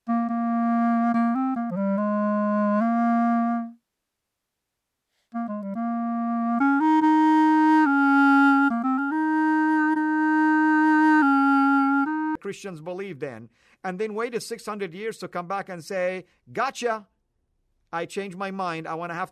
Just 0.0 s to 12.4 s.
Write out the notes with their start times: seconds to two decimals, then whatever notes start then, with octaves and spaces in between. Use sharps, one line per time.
0.09 A#3
0.29 A#3
1.14 A#3
1.35 C4
1.56 A#3
1.71 F3
1.77 G3
1.97 G#3
2.81 A#3
5.34 A#3
5.48 G#3
5.62 G3
5.75 A#3
6.60 C#4
6.81 D#4
7.02 D#4
7.86 C#4
8.70 A#3
8.83 C4
8.98 C#4
9.12 D#4
9.96 D#4
11.22 C#4
12.06 D#4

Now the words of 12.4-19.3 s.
Christians believed in, and then waited 600 years to come back and say, Gotcha! I changed my mind. I want to have